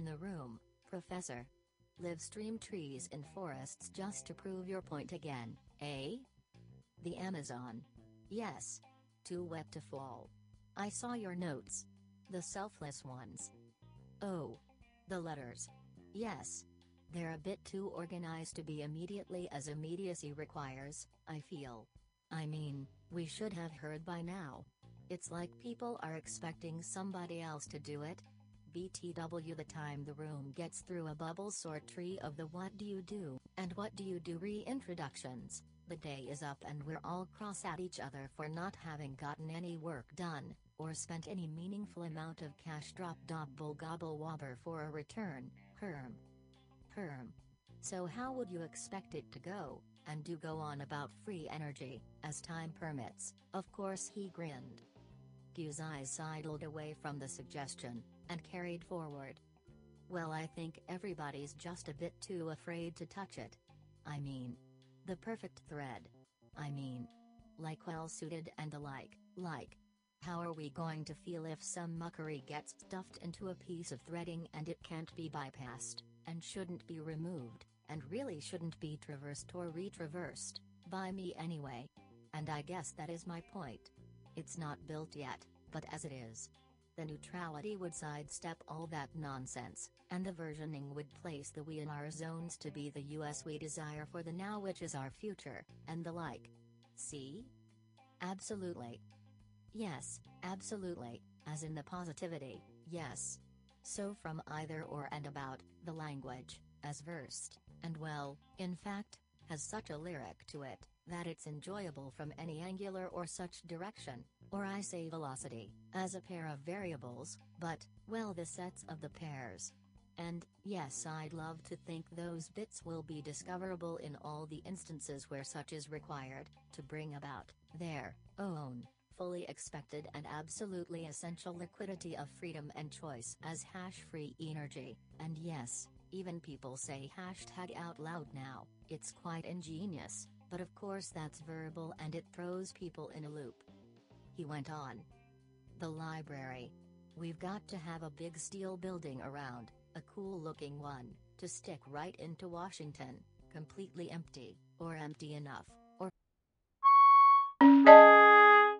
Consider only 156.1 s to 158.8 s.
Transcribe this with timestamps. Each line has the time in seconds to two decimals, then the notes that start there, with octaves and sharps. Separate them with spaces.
156.85 C#6
157.61 C#4
157.87 G#4 D5 D#5 A5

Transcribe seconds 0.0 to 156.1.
the room, Professor? Live stream trees in forests just to prove your point again, eh? The Amazon. Yes. Too wet to fall. I saw your notes. The selfless ones. Oh. The letters. Yes. They're a bit too organized to be immediately as immediacy requires, I feel. I mean, we should have heard by now. It's like people are expecting somebody else to do it. BTW the time the room gets through a bubble sort tree of the what do you do and what do you do reintroductions, the day is up and we're all cross at each other for not having gotten any work done, or spent any meaningful amount of cash drop double gobble wobber for a return, herm. Herm. So how would you expect it to go, and do go on about free energy, as time permits, of course he grinned. Q's eyes sidled away from the suggestion, and carried forward. Well I think everybody's just a bit too afraid to touch it. I mean. The perfect thread. I mean. Like well suited and the like, like. How are we going to feel if some muckery gets stuffed into a piece of threading and it can't be bypassed, and shouldn't be removed, and really shouldn't be traversed or retraversed, by me anyway? And I guess that is my point. It's not built yet, but as it is, the neutrality would sidestep all that nonsense, and the versioning would place the we in our zones to be the US we desire for the now which is our future, and the like. See? Absolutely. Yes, absolutely, as in the positivity, yes. So from either or and about, the language, as versed, and well, in fact, has such a lyric to it, that it's enjoyable from any angular or such direction, or I say velocity, as a pair of variables, but, well the sets of the pairs. And, yes I'd love to think those bits will be discoverable in all the instances where such is required, to bring about, their, own, fully expected and absolutely essential liquidity of freedom and choice as hash-free energy, and yes, even people say hashtag out loud now, it's quite ingenious, but of course that's verbal and it throws people in a loop. He went on. The library. We've got to have a big steel building around, a cool looking one, to stick right into Washington, completely empty, or empty enough, or